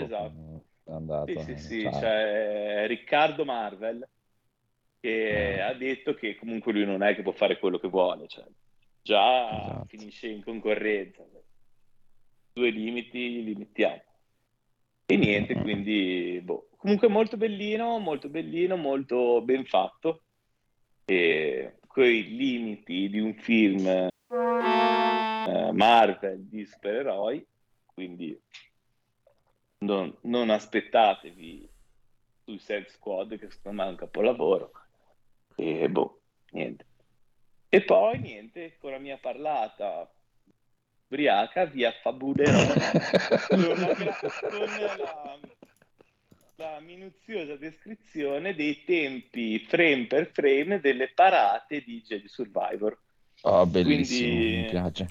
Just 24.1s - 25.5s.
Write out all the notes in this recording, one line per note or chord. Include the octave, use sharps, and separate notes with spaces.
A#3 B4
A3 F#4